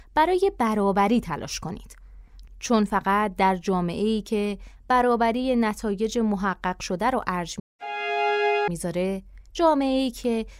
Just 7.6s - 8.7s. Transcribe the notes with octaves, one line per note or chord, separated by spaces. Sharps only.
G#4 F5 G#5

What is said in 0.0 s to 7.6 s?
برای برابری تلاش کنید چون فقط در جامعه ای که برابری نتایج محقق شده رو ارج